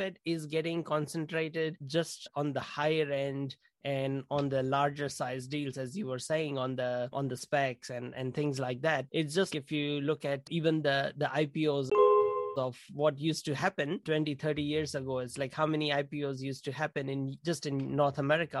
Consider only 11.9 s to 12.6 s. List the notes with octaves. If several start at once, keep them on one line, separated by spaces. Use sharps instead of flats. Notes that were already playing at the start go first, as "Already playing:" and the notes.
G#4 B4 C6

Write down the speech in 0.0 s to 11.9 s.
it is getting concentrated just on the higher end and on the larger size deals as you were saying on the on the SPACs and and things like that. It's just if you look at even the the ipos